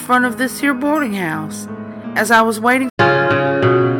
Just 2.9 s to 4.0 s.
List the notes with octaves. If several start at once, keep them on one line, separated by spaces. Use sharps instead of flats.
C#3 C#4 F4
C#3
B2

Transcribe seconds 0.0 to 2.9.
front of this here boarding house. As I was waiting